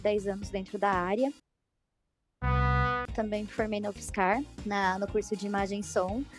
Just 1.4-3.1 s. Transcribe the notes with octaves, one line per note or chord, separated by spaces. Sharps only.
C2 B3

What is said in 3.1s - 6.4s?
Também me formei na UFSCar, na, no curso de imagem e som.